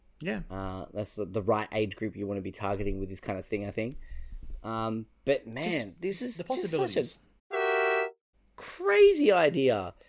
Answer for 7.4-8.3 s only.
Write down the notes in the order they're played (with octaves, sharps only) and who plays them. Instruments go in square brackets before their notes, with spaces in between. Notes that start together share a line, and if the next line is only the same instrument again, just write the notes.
[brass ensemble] F#4 G4 A#4 E5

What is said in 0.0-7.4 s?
Yeah, uh, that's the, the, right age group you want to be targeting with this kind of thing. I think. Um, but man, just this is the possibilities.